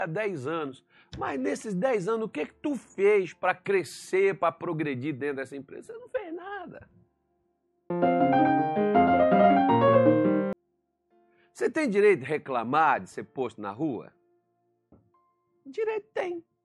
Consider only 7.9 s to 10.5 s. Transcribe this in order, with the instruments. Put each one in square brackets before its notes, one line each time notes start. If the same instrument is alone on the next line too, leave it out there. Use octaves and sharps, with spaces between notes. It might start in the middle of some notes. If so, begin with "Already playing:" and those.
Already playing: [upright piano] F3
C4 F5
C#3 F5
G5
D#4
G5
D#3
G#3
F2 F5
F5
C4
D#5
G3 F5
D#5
F5
C#4
G5
A#2 A#5
C#5
A#2
C5
D#3 C5
G3